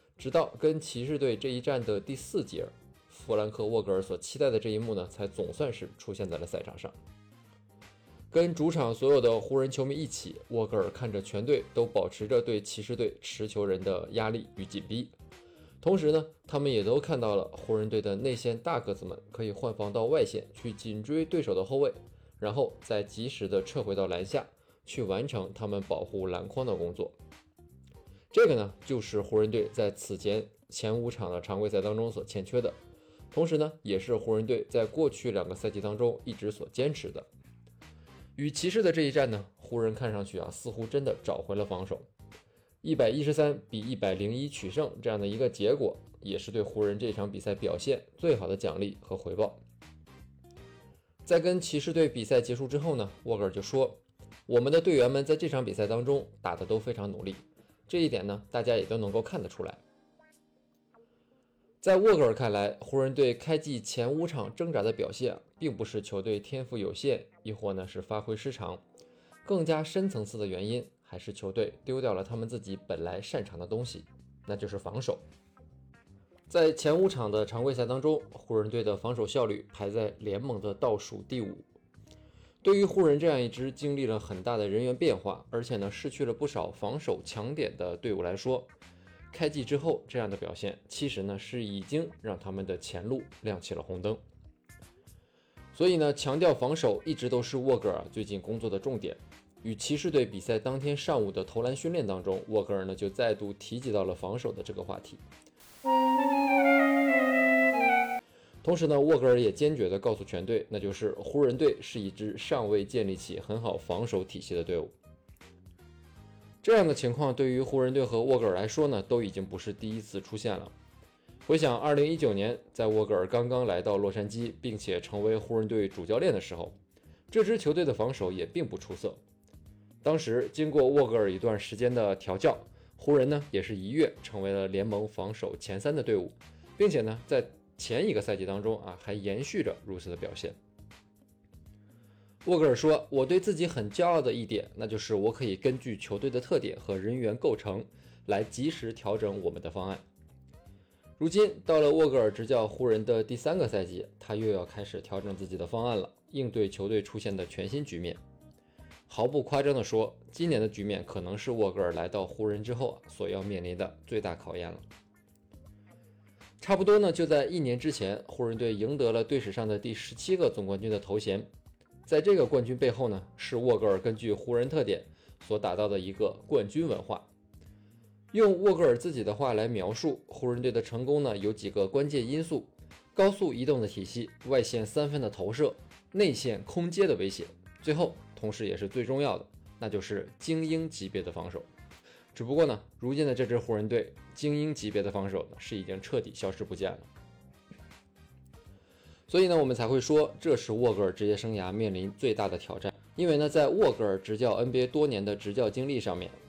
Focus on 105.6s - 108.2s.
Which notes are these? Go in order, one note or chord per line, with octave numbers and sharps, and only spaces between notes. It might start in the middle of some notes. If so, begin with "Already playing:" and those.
C4 A#5
C#4 A5
A5
G#5
C#4 G5
F#5
F5
D#5
F5
C4 E5
D#5
E5
A#3 G#5
G5
F#5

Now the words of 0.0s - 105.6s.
直到跟骑士队这一战的第四节。弗兰克·沃格尔所期待的这一幕呢，才总算是出现在了赛场上。跟主场所有的湖人球迷一起，沃格尔看着全队都保持着对骑士队持球人的压力与紧逼，同时呢，他们也都看到了湖人队的内线大个子们可以换防到外线去紧追对手的后卫，然后再及时的撤回到篮下去完成他们保护篮筐的工作。这个呢，就是湖人队在此前前五场的常规赛当中所欠缺的。同时呢，也是湖人队在过去两个赛季当中一直所坚持的。与骑士的这一战呢，湖人看上去啊，似乎真的找回了防守，一百一十三比一百零一取胜这样的一个结果，也是对湖人这场比赛表现最好的奖励和回报。在跟骑士队比赛结束之后呢，沃格尔就说：“我们的队员们在这场比赛当中打得都非常努力，这一点呢，大家也都能够看得出来。”在沃格尔看来，湖人队开季前五场挣扎的表现，并不是球队天赋有限，亦或呢是发挥失常，更加深层次的原因，还是球队丢掉了他们自己本来擅长的东西，那就是防守。在前五场的常规赛当中，湖人队的防守效率排在联盟的倒数第五。对于湖人这样一支经历了很大的人员变化，而且呢失去了不少防守强点的队伍来说，开季之后这样的表现，其实呢是已经让他们的前路亮起了红灯。所以呢，强调防守一直都是沃格尔最近工作的重点。与骑士队比赛当天上午的投篮训练当中，沃格尔呢就再度提及到了防守的这个话题。